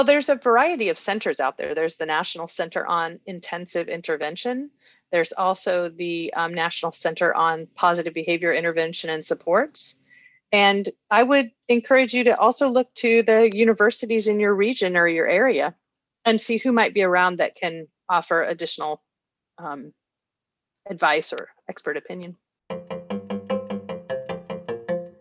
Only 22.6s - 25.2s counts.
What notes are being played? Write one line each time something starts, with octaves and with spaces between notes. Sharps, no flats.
F2
F2
G2
G2
G2 C4
G2
F2
C3
F2 G4
F2
A#2
F3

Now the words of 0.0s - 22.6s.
there's a variety of centers out there. There's the National Center on Intensive Intervention. There's also the um, National Center on Positive Behavior Intervention and Supports. And I would encourage you to also look to the universities in your region or your area and see who might be around that can offer additional um, advice or expert opinion.